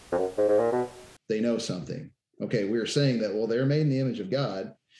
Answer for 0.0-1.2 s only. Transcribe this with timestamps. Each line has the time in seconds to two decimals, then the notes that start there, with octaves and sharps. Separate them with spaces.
0.12 F2
0.18 F#2
0.38 G#2
0.48 G#2
0.59 A#2
0.72 B2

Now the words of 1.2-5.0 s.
They know something. Okay, we're saying that well they're made in the image of God.